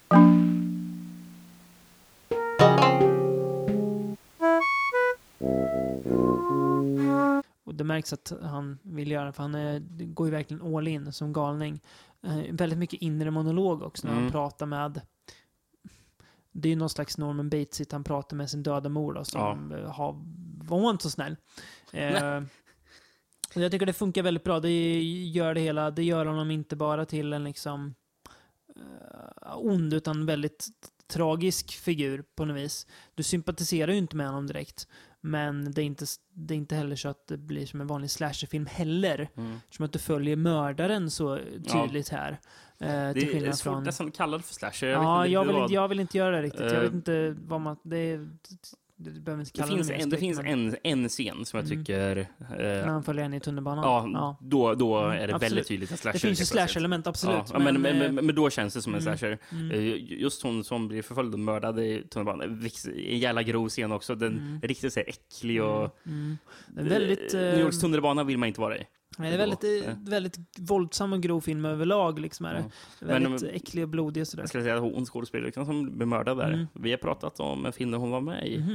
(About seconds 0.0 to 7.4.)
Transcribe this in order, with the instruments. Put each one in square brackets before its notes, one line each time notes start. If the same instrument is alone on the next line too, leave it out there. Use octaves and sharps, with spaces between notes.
[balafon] F3 A#3 D4
[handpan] A#4
[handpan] C#3 F3 G#4 [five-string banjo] G3 F#4 D#5
[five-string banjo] C4 C#4
[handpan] G4
G#3
[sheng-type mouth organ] E4
C#6
B4
[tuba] C2 [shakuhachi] E5
[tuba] C2
[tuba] B1 [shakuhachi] F4
[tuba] C#3
[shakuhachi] C#4